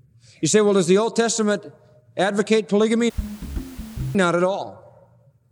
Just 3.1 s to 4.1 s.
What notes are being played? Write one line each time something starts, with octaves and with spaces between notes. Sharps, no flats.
G3 G#3
C#2
C4 F4
A3
C3 D#4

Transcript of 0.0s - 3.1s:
You say, well, does the Old Testament advocate polygamy?